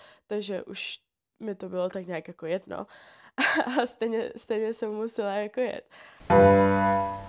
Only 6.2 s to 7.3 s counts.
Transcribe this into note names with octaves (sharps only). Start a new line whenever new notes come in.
G2 B4